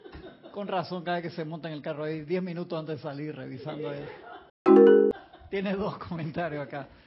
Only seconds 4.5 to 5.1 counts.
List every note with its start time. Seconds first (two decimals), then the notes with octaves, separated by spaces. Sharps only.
4.66 G#3 C#4 E4 F#4
4.76 A#4
4.87 G#4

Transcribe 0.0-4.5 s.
Con razón, cada vez que se monta en el carro ahí, 10 minutos antes de salir revisando eso.